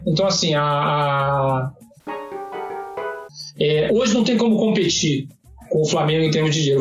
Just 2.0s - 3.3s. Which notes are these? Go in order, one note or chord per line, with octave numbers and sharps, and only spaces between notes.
D4 G#4 C#5 G#5 A#5 C#6
G4
G4 A4 A#4 D#5 F#5 B5
G4 A#4
G#4 B4 E5 B5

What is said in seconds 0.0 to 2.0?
Então, assim, a, a